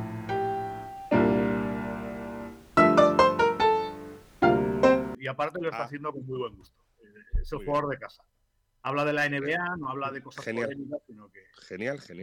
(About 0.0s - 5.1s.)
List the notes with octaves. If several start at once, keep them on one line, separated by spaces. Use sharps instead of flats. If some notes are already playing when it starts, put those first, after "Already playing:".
Already playing: A#1 A2
G4 G5
C2 A#2 G3 A#3 D4
G2 D3 F3 A3 E5 E6
D5 D6
C5 C6
A#4 A#5
A4 A5
D2 C3 G3 A#3 F4 F5
C4 C5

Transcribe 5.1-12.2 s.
Y aparte lo está Ah. haciendo con muy buen gusto. Eh, Es el Muy jugador de casa. Habla de la NBA, no habla de cosas Genial. polémicas, sino que Genial, genial.